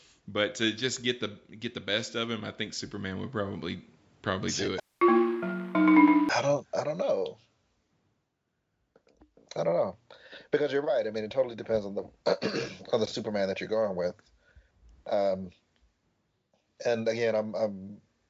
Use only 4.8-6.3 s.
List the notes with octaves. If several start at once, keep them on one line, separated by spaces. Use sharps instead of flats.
F4
A#3 E4
F#3
F#3 D#4
D#4
D4
D4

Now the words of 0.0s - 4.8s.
But to just get the get the best of him, I think Superman would probably probably do it.